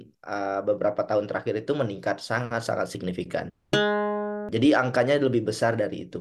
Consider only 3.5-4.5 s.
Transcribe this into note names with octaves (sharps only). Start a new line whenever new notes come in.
G#3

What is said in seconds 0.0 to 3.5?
eh, beberapa tahun terakhir itu meningkat sangat-sangat signifikan.